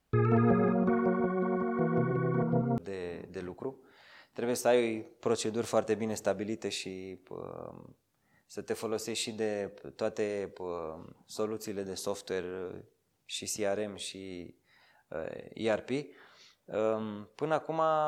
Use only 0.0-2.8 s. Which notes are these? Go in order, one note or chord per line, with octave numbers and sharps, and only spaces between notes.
A#2 G#4
A4
A#3
G#4
F#3
A#3
A#3 F#4
F#3
F#3
A#3
A#3
E3
C3
E3
A#3
C3